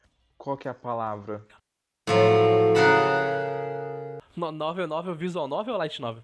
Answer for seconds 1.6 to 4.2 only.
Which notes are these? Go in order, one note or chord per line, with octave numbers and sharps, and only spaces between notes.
A2 F3 F#3
C#3 G#4 A#4 F#5 A5 B5